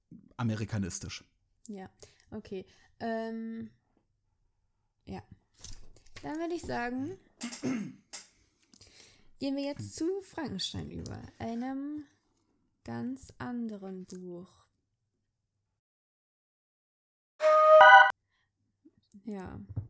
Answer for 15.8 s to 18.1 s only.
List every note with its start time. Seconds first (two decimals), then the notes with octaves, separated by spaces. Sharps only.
17.41 D#5
17.81 G5 B5 F#6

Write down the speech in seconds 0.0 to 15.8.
amerikanistisch. Ja, okay. Ähm, ja. Dann würde ich sagen, gehen wir jetzt zu Frankenstein über, einem ganz anderen Buch.